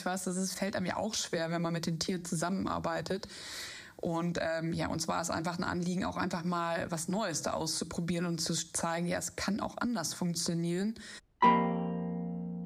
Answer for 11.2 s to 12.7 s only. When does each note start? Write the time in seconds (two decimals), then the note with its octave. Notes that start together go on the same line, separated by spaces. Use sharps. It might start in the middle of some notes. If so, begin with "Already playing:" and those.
11.42 F2 A#3 G4 B5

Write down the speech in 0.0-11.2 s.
was. Das ist, fällt einem ja auch schwer, wenn man mit den Tieren zusammenarbeitet. Und ähm, ja, uns war es einfach ein Anliegen, auch einfach mal was Neues da auszuprobieren und zu zeigen, ja, es kann auch anders funktionieren.